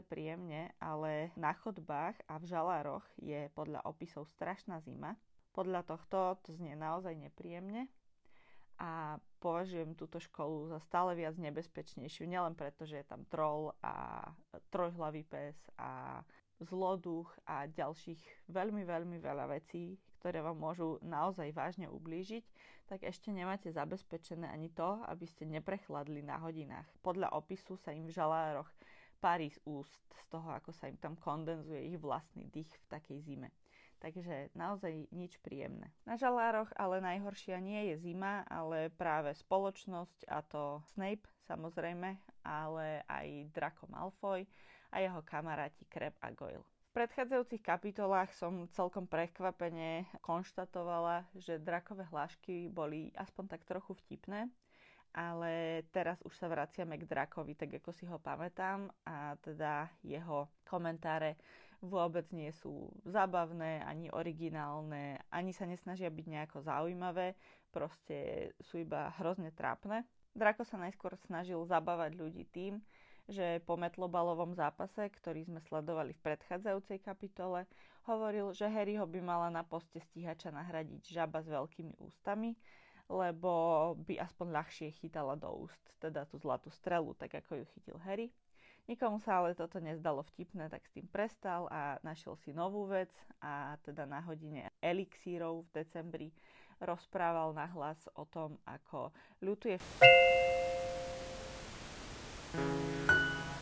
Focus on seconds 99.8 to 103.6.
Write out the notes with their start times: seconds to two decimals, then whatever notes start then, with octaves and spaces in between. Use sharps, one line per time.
100.01 C5 F5 C7 E7 F7
102.54 C#3 E3
103.09 F#6